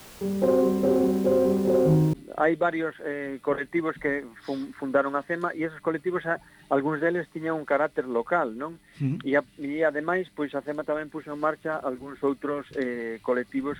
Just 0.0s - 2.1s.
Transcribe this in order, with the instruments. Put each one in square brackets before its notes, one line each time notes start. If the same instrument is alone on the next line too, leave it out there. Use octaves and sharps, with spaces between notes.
[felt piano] G3
C4 F#4 C5
G3
C4 F#4 C5
G3
C4 F#4 C5
G3
C4 F#4 C5
D#3